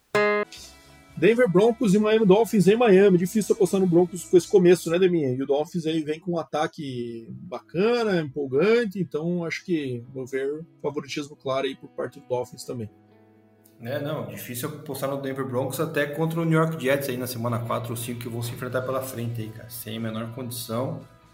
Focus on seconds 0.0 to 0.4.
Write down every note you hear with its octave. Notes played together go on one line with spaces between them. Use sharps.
G#3